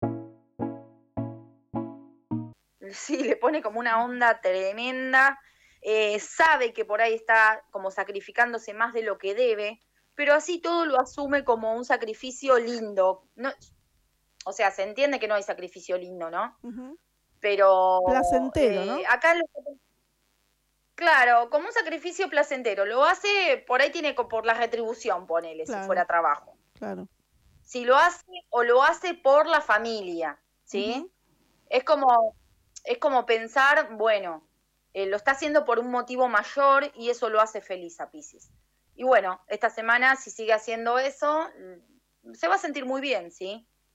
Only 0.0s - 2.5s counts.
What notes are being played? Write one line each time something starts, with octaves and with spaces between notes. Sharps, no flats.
A#2 A#3 C#4 E4
A#2 A#3 C#4 E4
A#2 A#3 C#4 E4
A#2 A#3 C#4 E4
A#2 A#3 D#4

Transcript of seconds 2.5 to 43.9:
sí, le pone como una onda tremenda, eh, sabe que por ahí está como sacrificándose más de lo que debe, pero así todo lo asume como un sacrificio lindo. No, o sea, se entiende que no hay sacrificio lindo, ¿no? Pero... Placentero, ¿no? eh, Acá lo- Claro, como un sacrificio placentero. Lo hace, por ahí tiene por la retribución, ponele, Claro. si fuera trabajo. Claro. Si lo hace o lo hace por la familia, ¿sí? Es como, es como pensar, bueno, eh, lo está haciendo por un motivo mayor y eso lo hace feliz a Pisces. Y bueno, esta semana, si sigue haciendo eso, mm, se va a sentir muy bien, ¿sí?